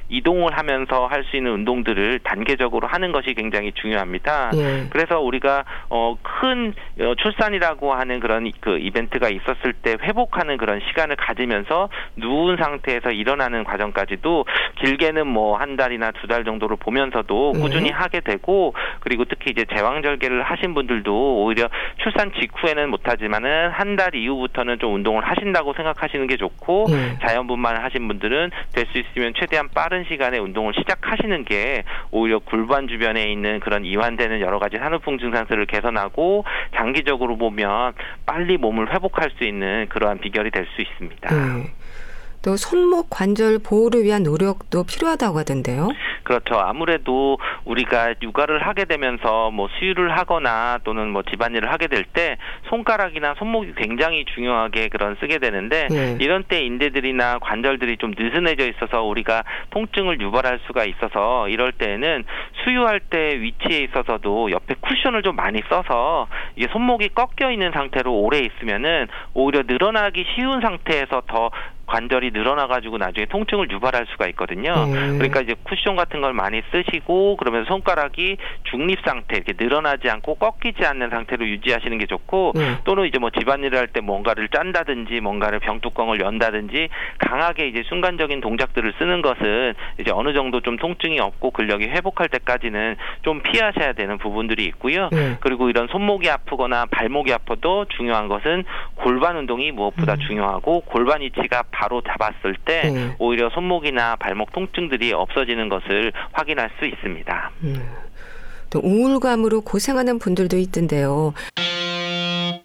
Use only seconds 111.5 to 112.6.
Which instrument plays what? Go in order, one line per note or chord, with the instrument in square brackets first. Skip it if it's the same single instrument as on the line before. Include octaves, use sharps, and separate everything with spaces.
[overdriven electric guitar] F3